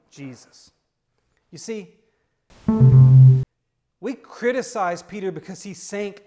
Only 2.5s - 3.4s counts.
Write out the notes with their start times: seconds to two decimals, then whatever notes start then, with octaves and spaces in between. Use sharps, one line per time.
2.68 A3
2.80 C3
2.92 C3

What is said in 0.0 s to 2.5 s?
Jesus. You see,